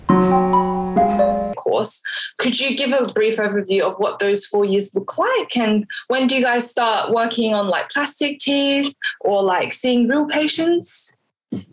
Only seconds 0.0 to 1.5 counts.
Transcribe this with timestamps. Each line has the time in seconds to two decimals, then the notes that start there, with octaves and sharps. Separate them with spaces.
0.09 F#3 C6
0.31 G5
0.53 B5
0.75 G5
0.96 G#3 F5
1.19 D5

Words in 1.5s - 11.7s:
course. Could you give a brief overview of what those four years look like? And when do you guys start working on like plastic teeth or like seeing real patients?